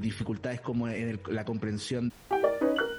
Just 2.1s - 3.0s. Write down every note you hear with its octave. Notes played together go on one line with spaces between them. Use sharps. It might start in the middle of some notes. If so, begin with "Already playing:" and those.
G4 G5
A#4 D5
C#4 D#4 B4
A#4 F#6 F#7